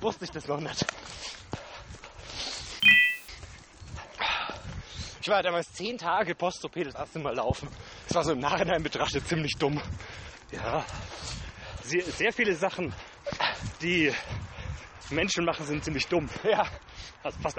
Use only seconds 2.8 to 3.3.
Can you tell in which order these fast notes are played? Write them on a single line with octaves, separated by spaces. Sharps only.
G7 D#7 B6 E7